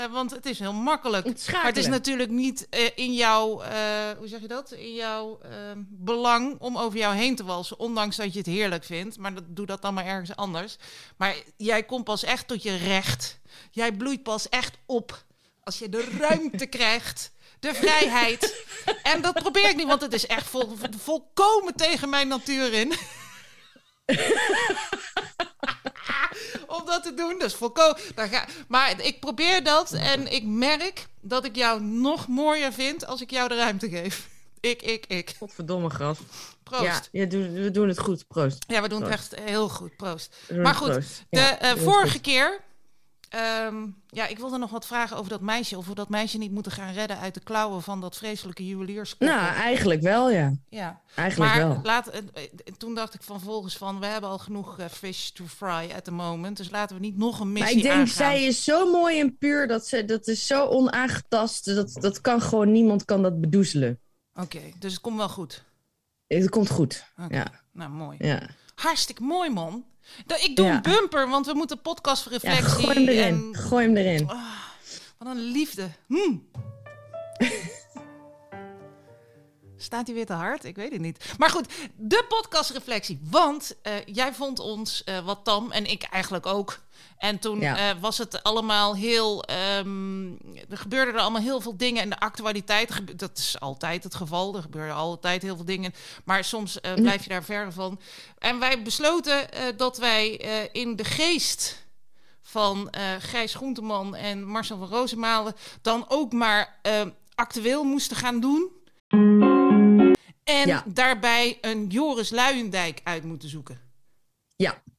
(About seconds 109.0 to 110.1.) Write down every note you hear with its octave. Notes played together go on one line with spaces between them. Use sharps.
G#3
C#4 F#4 C5
G#3
C#4 F#4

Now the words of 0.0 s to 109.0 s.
want het is heel makkelijk. Schakelen. Maar het is natuurlijk niet eh, in jouw, eh, hoe zeg je dat? In jouw eh, belang om over jou heen te walsen, ondanks dat je het heerlijk vindt. Maar dat, doe dat dan maar ergens anders. Maar jij komt pas echt tot je recht. Jij bloeit pas echt op als je de ruimte krijgt. De vrijheid. En dat probeer ik niet, want het is echt vol, volkomen tegen mijn natuur in. om dat te doen. Dus volkomen. Ga, maar ik probeer dat en ik merk dat ik jou nog mooier vind als ik jou de ruimte geef. Ik, ik, ik. Godverdomme gras. Proost. Ja, Ja, we doen het goed. Proost. we doen het echt heel goed. Proost. Maar goed, de Ja, eh, vorige keer. Ehm, ja, ik wilde nog wat vragen over dat meisje. Of we dat meisje niet moeten gaan redden uit de klauwen van dat vreselijke juwelierskoppel. Nou, eigenlijk wel, ja. ja. Eigenlijk Maar wel. laat, eh, eh, toen dacht ik van volgens van, we hebben al genoeg eh, fish to fry at the moment. Dus laten we niet nog een Maar missie ik denk, aangaan. zij is zo mooi en puur. Dat, ze, dat is zo onaangetast. Dat, dat kan gewoon, niemand kan dat bedoezelen. Oké, dus het komt wel goed. Het komt goed. Ja, Nou, mooi. ja. Hartstikke mooi, man. Ik doe Ja. een bumper, want we moeten ja podcastreflectie. gooi hem erin. en- Gooi hem erin. Wat een liefde. Hm. Staat hij weer te hard? Ik weet het niet. Maar goed, de podcastreflectie. Want eh, jij vond ons eh, wat tam en ik eigenlijk ook. En toen Ja. eh, was het allemaal heel. ehm, er gebeurden er allemaal heel veel dingen. En de actualiteit, dat is altijd het geval. Er gebeuren altijd heel veel dingen. Maar soms eh, blijf je daar ver van. En wij besloten dat wij in de geest van Gijs Groenteman en Marcel van Rozenmalen dan ook maar eh, actueel moesten gaan doen.